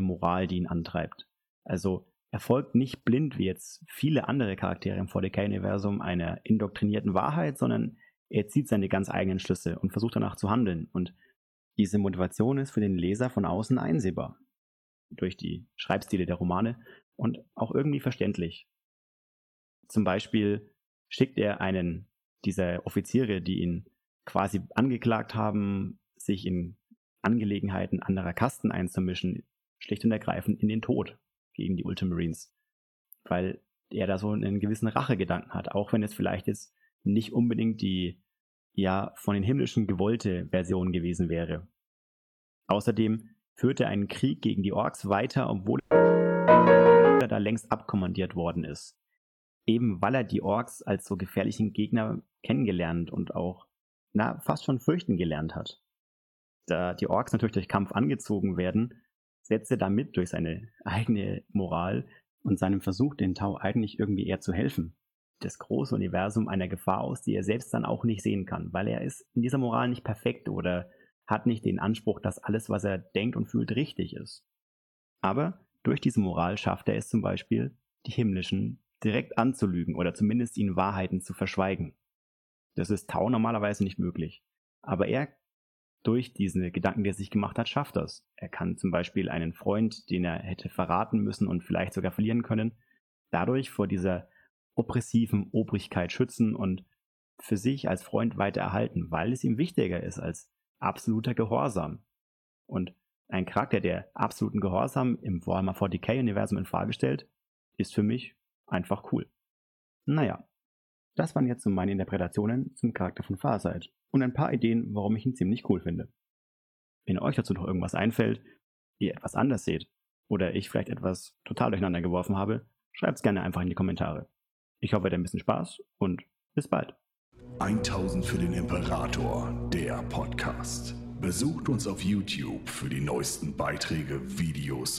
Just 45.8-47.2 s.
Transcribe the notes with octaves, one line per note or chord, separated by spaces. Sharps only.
F3 G#3 D#4 A#4 C#5
A#2 F3 A#3 D#4 B4 D#5
A#4 C#5
A#4
C#4 G#4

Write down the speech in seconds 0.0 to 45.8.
Moral, die ihn antreibt. Also er folgt nicht blind wie jetzt viele andere Charaktere im 40k-Universum einer indoktrinierten Wahrheit, sondern er zieht seine ganz eigenen Schlüsse und versucht danach zu handeln. Und diese Motivation ist für den Leser von außen einsehbar. Durch die Schreibstile der Romane und auch irgendwie verständlich. Zum Beispiel schickt er einen dieser Offiziere, die ihn quasi angeklagt haben, sich in Angelegenheiten anderer Kasten einzumischen, schlicht und ergreifend in den Tod gegen die Ultramarines. Weil er da so einen gewissen Rachegedanken hat, auch wenn es vielleicht jetzt nicht unbedingt die ja von den himmlischen gewollte Version gewesen wäre. Außerdem führt er einen Krieg gegen die Orks weiter, obwohl